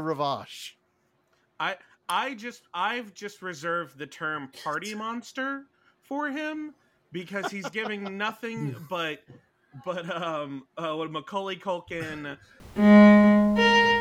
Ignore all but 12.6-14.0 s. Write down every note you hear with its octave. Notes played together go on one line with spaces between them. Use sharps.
G#3
A#4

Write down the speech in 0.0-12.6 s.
Ravache. I I just I've just reserved the term party monster for him because he's giving nothing but but um uh, what Macaulay Culkin,